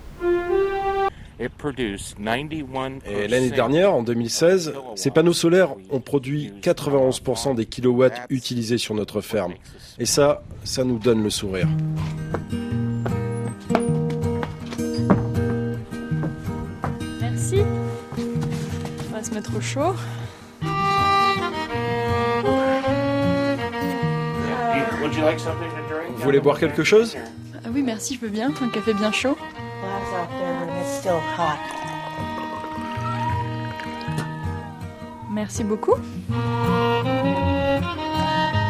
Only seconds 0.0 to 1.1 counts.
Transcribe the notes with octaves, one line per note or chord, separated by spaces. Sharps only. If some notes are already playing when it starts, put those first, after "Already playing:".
F4
G4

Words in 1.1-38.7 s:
it produced 91% Et l'année dernière, en 2016, ces panneaux solaires ont produit 91% des kilowatts utilisés sur notre ferme. Et ça, ça nous donne le sourire. Au chaud. Drink? Vous voulez boire quelque chose? Ah oui, merci, je veux bien. Un café bien chaud. Merci beaucoup.